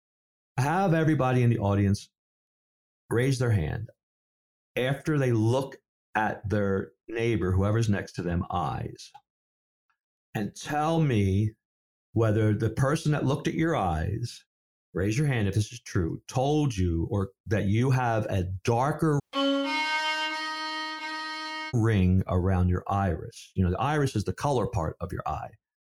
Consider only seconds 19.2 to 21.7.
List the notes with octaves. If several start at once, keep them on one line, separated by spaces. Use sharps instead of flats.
C#4
D#4
D#4
D#4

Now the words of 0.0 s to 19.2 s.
Have everybody in the audience raise their hand after they look at their neighbor, whoever's next to them, eyes, and tell me whether the person that looked at your eyes raise your hand if this is true, told you or that you have a darker